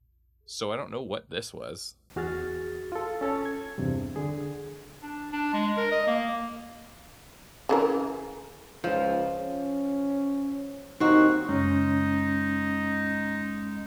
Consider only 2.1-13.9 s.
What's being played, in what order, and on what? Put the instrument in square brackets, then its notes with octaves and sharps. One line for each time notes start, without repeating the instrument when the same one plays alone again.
[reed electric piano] E2 F#4 G#4 F6 A6
F4 A4
C#4 A4 C#5 A6
G#6
E2 G2 C3
D3 G#4
[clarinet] D4
D4
G#3
A#4
D#5
A#3
[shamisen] C#3 E3 A#4
[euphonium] C#2 [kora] F3
[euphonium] C#4
[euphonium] D#2 [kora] C4 F#4 [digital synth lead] D#4
[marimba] F#2 C#3 [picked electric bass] G#3 [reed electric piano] C#4 [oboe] D#4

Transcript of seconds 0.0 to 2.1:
So I don't know what this was.